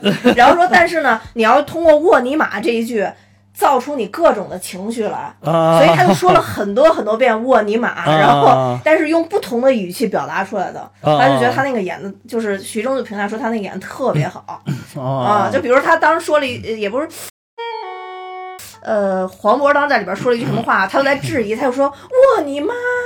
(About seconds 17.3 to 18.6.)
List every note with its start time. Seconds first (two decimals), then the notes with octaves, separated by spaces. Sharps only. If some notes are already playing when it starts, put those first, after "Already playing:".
17.58 A#4
17.71 A4
17.83 F#4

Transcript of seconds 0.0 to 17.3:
然后说，但是呢，你要通过沃尼玛这一句。造出你各种的情绪来。啊，所以他就说了很多很多遍沃尼玛，啊。然后但是用不同的语气表达出来的，啊。他就觉得他那个演的，就是徐峥就评价说他那个演的特别好。啊啊，就比如他当时说了一，也不是，